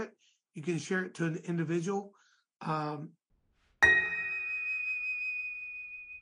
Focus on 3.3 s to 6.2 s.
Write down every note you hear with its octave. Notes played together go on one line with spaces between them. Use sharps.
A#6 D#7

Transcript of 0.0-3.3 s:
it. You can share it to an individual. Um,